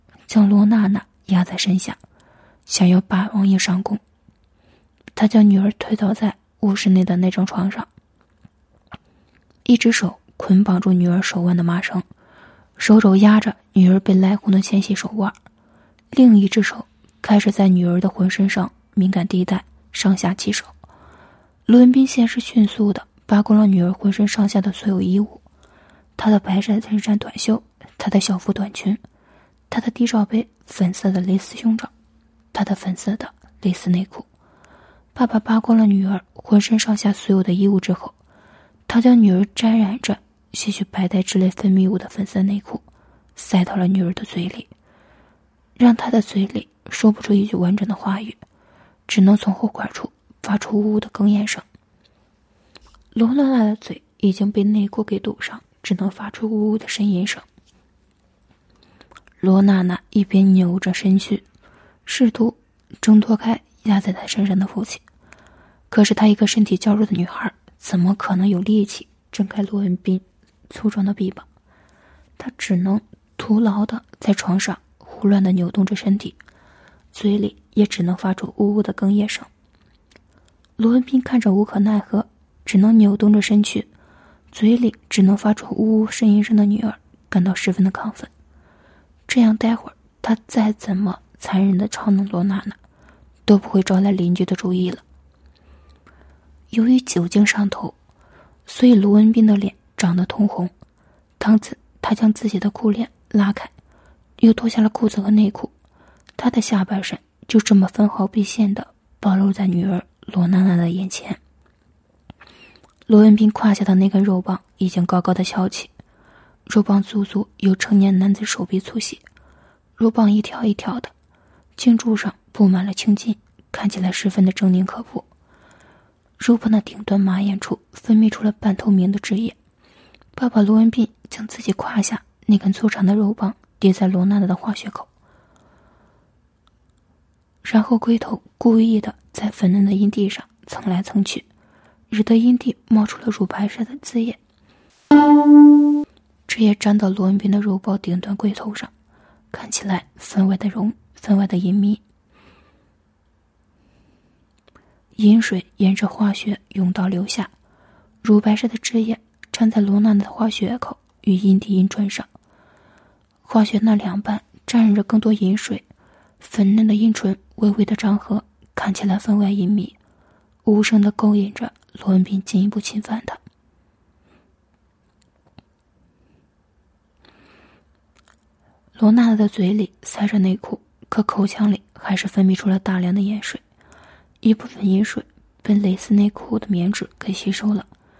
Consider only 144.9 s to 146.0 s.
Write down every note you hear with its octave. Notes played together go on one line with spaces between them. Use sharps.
D4